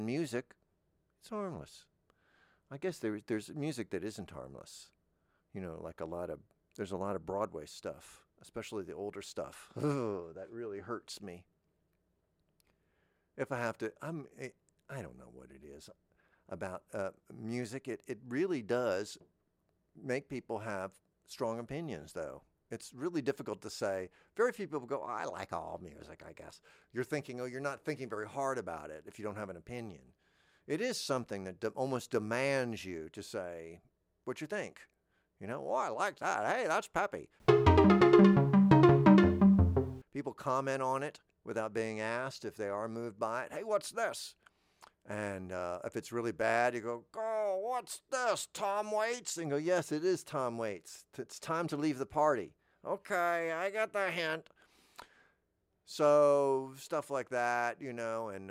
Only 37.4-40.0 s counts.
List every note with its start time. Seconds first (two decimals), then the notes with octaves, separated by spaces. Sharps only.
37.48 C3 F4 G#4
37.66 F2 D#4 G4
37.77 D#4 G4
37.84 G3
37.90 F4 G#4
38.01 C#3 F4 G#4
38.13 F4 G#4
38.19 G3
38.24 F4
38.37 C#3
38.53 G3
38.71 C#3 D#4
38.83 F4
38.89 C#3
39.06 G3 D#4
39.18 F4
39.24 F2
39.41 G3
39.59 F2
39.77 C3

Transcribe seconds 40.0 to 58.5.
People comment on it without being asked if they are moved by it. Hey, what's this? And uh, if it's really bad, you go, oh, what's this? Tom Waits? And go, yes, it is Tom Waits. It's time to leave the party. Okay, I got the hint. So stuff like that, you know, and